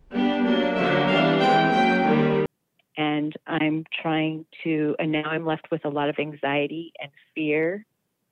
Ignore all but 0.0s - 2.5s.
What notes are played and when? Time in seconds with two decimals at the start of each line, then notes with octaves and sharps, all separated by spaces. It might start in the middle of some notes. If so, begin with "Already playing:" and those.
0.11 G3 B3 D4
0.43 F#3 A#3 D4
0.76 D3 F#3 A#3 D4 E5
1.07 E3 G3 B3 D4 F5
1.40 E3 G#3 C4 G5
1.72 F#3 A#3 C#4 G5
2.04 D#3 G3 A#3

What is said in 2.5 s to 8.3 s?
And I'm trying to, and now I'm left with a lot of anxiety and fear.